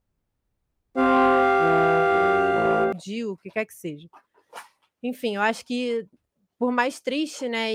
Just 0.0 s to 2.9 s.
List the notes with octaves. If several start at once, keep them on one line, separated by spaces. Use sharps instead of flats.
C4 G4 F5
E3
F#2
A1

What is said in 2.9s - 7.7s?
DIU, o que quer que seja. Enfim, eu acho que por mais triste, né?